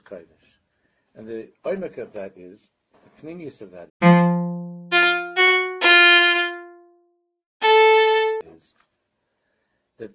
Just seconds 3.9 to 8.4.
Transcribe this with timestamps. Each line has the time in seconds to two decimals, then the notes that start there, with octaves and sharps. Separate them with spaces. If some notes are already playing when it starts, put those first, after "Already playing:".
4.01 F3
4.91 F4
5.36 F#4
5.82 F4
7.63 A4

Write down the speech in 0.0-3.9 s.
Kodesh. And the oimek of that is, the pnimius of that